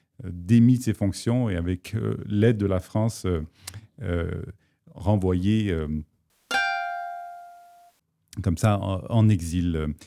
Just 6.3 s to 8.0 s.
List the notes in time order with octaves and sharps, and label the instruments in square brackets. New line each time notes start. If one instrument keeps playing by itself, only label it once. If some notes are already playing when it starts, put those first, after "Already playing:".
[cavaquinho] F5 G5